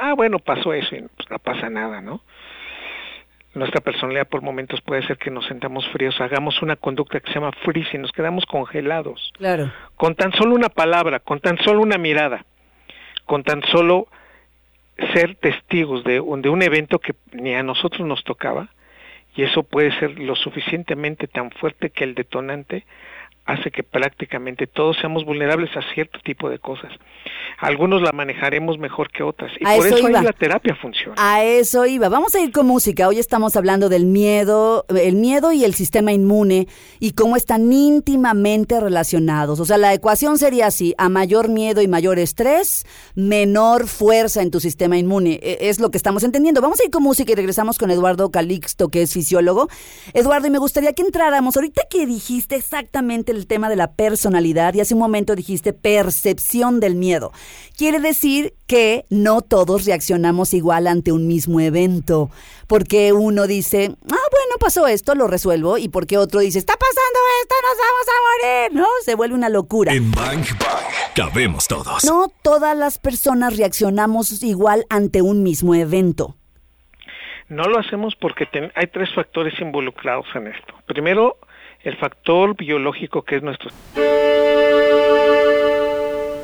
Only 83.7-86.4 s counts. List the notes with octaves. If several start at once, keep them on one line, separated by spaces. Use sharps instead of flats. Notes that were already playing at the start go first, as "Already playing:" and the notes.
D4 A4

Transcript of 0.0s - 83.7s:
ah, bueno, pasó eso y pues no pasa nada, ¿no? Nuestra personalidad por momentos puede ser que nos sentamos fríos, hagamos una conducta que se llama freeze y nos quedamos congelados. Claro. Con tan solo una palabra, con tan solo una mirada con tan solo ser testigos de, de un evento que ni a nosotros nos tocaba, y eso puede ser lo suficientemente tan fuerte que el detonante hace que prácticamente todos seamos vulnerables a cierto tipo de cosas. Algunos la manejaremos mejor que otras y por eso, la terapia funciona. A eso iba. Vamos a ir con música. Hoy estamos hablando del miedo, el miedo y el sistema inmune y cómo están íntimamente relacionados. O sea, la ecuación sería así, a mayor miedo y mayor estrés, menor fuerza en tu sistema inmune. E, es lo que estamos entendiendo. Vamos a ir con música y regresamos con Eduardo Calixto, que es fisiólogo. Eduardo, y me gustaría que entráramos, ahorita que dijiste exactamente el tema de la personalidad y hace un momento dijiste percepción del miedo. Quiere decir que no todos reaccionamos igual ante un mismo evento, porque uno dice, ah, bueno, pasó esto, lo resuelvo, y porque otro dice, está pasando esto, nos vamos a morir, ¿no? Se vuelve una locura. En Bang Bang cabemos todos. No todas las personas reaccionamos igual ante un mismo evento. No lo hacemos porque hay tres factores involucrados en esto. Primero, el factor biológico que es nuestro